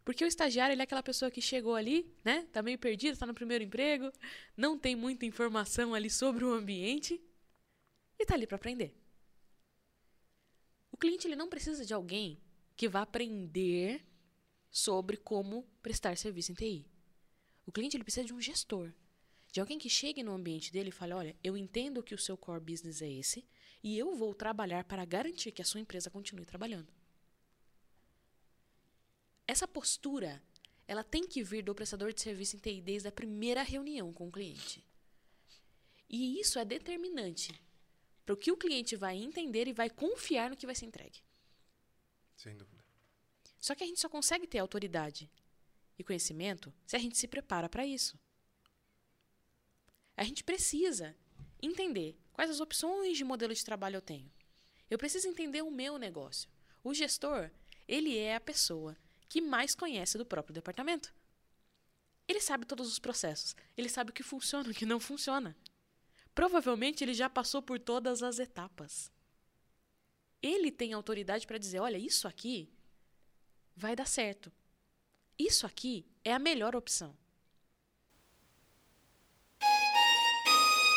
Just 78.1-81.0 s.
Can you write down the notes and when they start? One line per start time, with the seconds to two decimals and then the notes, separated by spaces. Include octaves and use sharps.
79.62 G#5
79.95 A#5
80.46 D#6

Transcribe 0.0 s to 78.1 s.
Porque o estagiário ele é aquela pessoa que chegou ali, né? Tá meio perdido, tá no primeiro emprego, não tem muita informação ali sobre o ambiente e tá ali para aprender. O cliente ele não precisa de alguém que vá aprender sobre como prestar serviço em TI. O cliente ele precisa de um gestor, de alguém que chegue no ambiente dele e fale: "Olha, eu entendo que o seu core business é esse e eu vou trabalhar para garantir que a sua empresa continue trabalhando." Essa postura, ela tem que vir do prestador de serviço em TI desde a primeira reunião com o cliente. E isso é determinante para o que o cliente vai entender e vai confiar no que vai ser entregue. Sem dúvida. Só que a gente só consegue ter autoridade e conhecimento se a gente se prepara para isso. A gente precisa entender quais as opções de modelo de trabalho eu tenho. Eu preciso entender o meu negócio. O gestor, ele é a pessoa que mais conhece do próprio departamento. Ele sabe todos os processos, ele sabe o que funciona e o que não funciona. Provavelmente ele já passou por todas as etapas. Ele tem autoridade para dizer: olha, isso aqui vai dar certo. Isso aqui é a melhor opção.